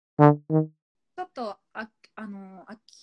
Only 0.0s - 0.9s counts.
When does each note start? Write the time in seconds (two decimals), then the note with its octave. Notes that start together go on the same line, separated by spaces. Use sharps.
0.19 D3
0.50 D#3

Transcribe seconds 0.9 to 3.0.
ちょっとああの諦